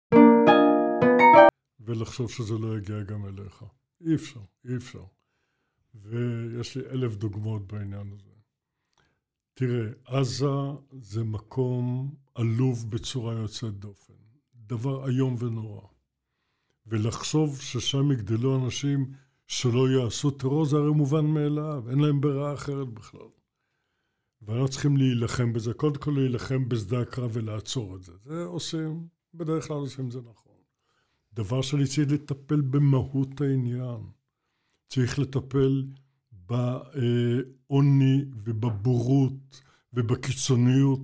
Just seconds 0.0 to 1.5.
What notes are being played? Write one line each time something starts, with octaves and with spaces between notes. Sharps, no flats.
A#3 D4
F4 D#5 G#5
B3
A#5 C#7
E4 D5 G5